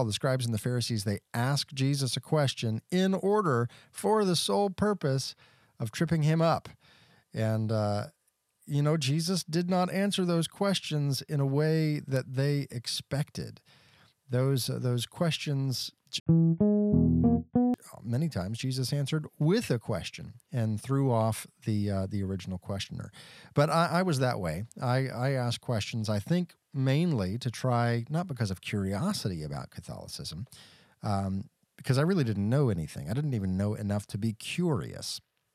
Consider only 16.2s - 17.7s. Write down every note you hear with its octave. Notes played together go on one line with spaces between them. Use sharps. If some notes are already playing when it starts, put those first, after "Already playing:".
E3
G#3
E2 B2
A#3
B3